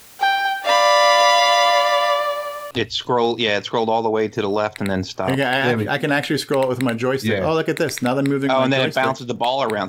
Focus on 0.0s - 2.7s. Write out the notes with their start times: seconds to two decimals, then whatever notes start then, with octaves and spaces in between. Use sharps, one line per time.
0.20 G5
0.64 D5 F5 B5
1.42 D5